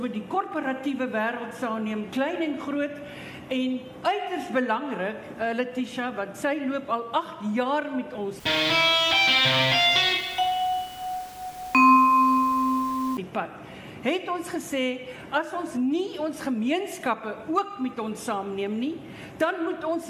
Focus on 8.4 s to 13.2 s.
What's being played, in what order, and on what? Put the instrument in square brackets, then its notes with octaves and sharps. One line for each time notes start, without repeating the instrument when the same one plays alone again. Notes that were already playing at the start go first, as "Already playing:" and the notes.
[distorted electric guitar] D#3
E4
G5
C4
C3
F5
F#4
[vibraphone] F#5
C4